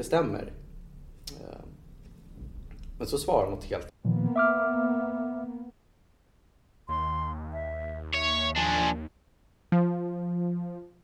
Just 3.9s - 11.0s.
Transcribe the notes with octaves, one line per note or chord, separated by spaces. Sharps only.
A#2 D#3 F3 A#3 B3
E5 D6 F6
D#2 C6
E5
C#5 E5
F3 D4 G#5
F3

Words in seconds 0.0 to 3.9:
stämmer. Eh, men så svarar något helt